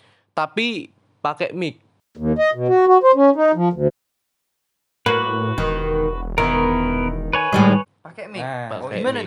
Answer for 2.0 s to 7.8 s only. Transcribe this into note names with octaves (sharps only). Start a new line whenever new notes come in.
D#2
D#5
B2
F#4
F#4
C5
C#4
D#4
F3
D2
A2 A#3 F#4 B4
E1 D#3
D#3 B3 E4 A#4
B4 C#5 G#5
A2 D#3 G3 G#3